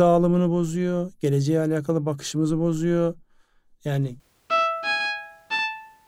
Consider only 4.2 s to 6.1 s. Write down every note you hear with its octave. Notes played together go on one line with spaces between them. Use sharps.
E5
G#5
A5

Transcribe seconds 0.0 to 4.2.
dağılımını bozuyor. Geleceğe alakalı bakışımızı bozuyor. Yani